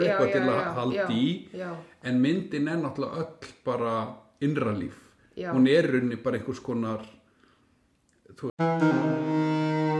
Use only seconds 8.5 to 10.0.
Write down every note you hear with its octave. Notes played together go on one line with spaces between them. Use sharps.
E3
D#3
C3
D#3